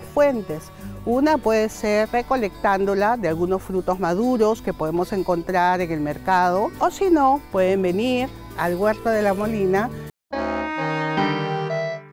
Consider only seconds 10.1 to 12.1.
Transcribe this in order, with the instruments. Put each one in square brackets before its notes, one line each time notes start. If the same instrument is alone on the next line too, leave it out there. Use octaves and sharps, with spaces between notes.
[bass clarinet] D2 [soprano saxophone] C#4 [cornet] D#4
[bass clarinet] D#3 [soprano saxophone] C#4
[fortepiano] D3 G3 [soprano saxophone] G4
[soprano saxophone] E5